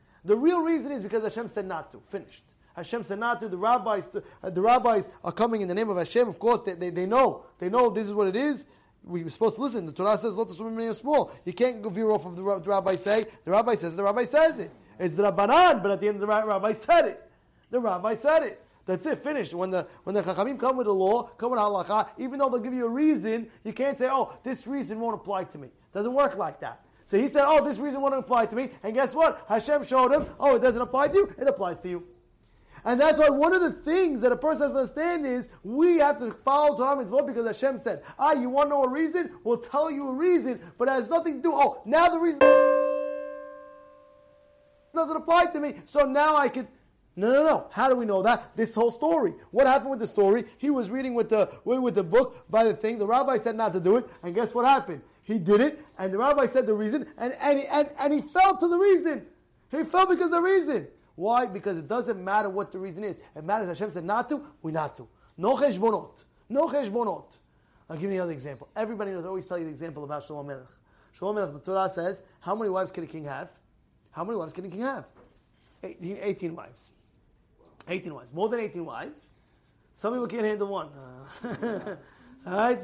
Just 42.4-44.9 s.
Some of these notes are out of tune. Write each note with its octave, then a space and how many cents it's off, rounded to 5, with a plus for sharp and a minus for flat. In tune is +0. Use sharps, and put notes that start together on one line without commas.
D4 +0 C5 +15